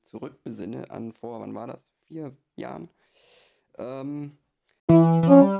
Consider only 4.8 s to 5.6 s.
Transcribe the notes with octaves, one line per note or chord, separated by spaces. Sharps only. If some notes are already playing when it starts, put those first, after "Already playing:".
E3 E4
E3
F3 C#4
G3